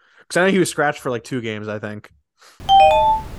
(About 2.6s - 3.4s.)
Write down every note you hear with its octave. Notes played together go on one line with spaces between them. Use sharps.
G5
D#5
A5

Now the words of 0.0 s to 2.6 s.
Because I know he was scratched for like two games, I think.